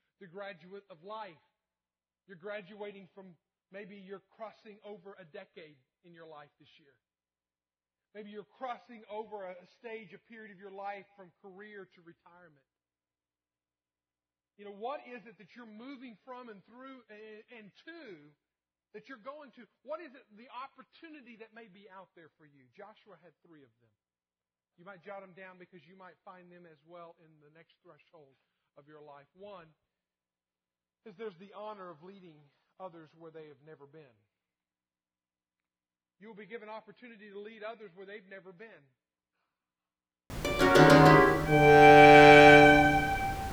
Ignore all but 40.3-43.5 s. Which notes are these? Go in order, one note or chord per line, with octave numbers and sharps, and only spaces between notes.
D5
C#4 F#4 A#4
D3 D#3 G#3 C#4
D#3 G#3 C#4 D4
E4 G4
D3 G5